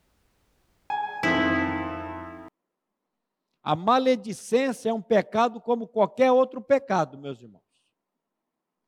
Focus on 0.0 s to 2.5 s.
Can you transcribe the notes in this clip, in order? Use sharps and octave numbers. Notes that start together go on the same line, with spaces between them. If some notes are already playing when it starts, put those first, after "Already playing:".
G#5
F2 D#3 E4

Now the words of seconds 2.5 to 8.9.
A maledicência é um pecado como qualquer outro pecado, meus irmãos.